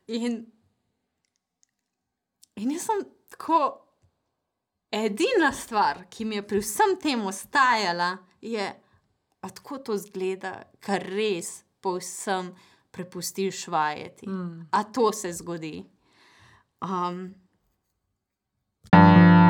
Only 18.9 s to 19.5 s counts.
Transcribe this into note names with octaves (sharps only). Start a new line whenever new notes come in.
G2 F3
F3